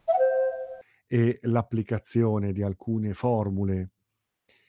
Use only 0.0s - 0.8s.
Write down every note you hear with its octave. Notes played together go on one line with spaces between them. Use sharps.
E5
F#5
C5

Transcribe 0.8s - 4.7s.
e l'applicazione di alcune formule